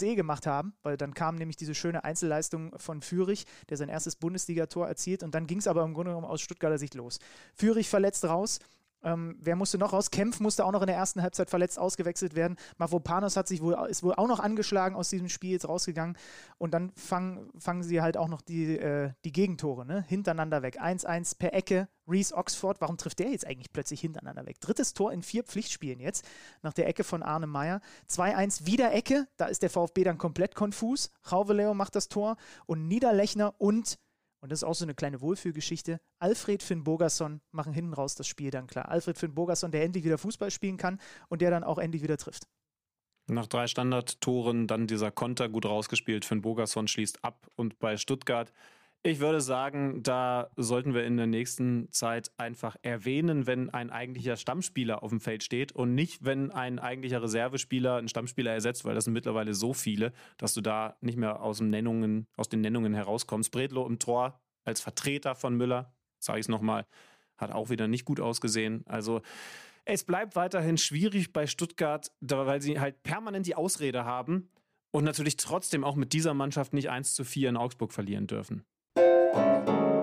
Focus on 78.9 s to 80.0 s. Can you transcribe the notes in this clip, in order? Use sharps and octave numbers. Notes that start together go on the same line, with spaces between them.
F4 C5 E5 F#5
G2 C3 G#3 C#4 D5 E5
D#3 F#3 G#3 A3 C#4 A4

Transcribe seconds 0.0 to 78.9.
eh gemacht haben, weil dann kam nämlich diese schöne Einzelleistung von Fürich, der sein erstes Bundesligator erzielt und dann ging es aber im Grunde genommen aus Stuttgarter Sicht los. Fürich verletzt raus, Ähm, wer musste noch raus? Kempf musste auch noch in der ersten Halbzeit verletzt ausgewechselt werden. Mavropanos hat sich wohl, ist wohl auch noch angeschlagen aus diesem Spiel jetzt rausgegangen. Und dann fangen, fangen sie halt auch noch die, äh, die Gegentore ne? hintereinander weg. 1-1 per Ecke. Reese Oxford, warum trifft der jetzt eigentlich plötzlich hintereinander weg? Drittes Tor in vier Pflichtspielen jetzt, nach der Ecke von Arne Meyer. 2-1 wieder Ecke, da ist der VfB dann komplett konfus. Rauveleo macht das Tor und Niederlechner und und das ist auch so eine kleine Wohlfühlgeschichte. Alfred Finn Bogerson machen hinten raus das Spiel dann klar. Alfred Finn Bogerson, der endlich wieder Fußball spielen kann und der dann auch endlich wieder trifft. Nach drei Standardtoren dann dieser Konter gut rausgespielt. Finn Bogerson schließt ab und bei Stuttgart ich würde sagen, da sollten wir in der nächsten Zeit einfach erwähnen, wenn ein eigentlicher Stammspieler auf dem Feld steht und nicht, wenn ein eigentlicher Reservespieler einen Stammspieler ersetzt, weil das sind mittlerweile so viele, dass du da nicht mehr aus, den Nennungen, aus den Nennungen herauskommst. Bredlo im Tor als Vertreter von Müller, sage ich es nochmal, hat auch wieder nicht gut ausgesehen. Also es bleibt weiterhin schwierig bei Stuttgart, weil sie halt permanent die Ausrede haben und natürlich trotzdem auch mit dieser Mannschaft nicht 1 zu 4 in Augsburg verlieren dürfen.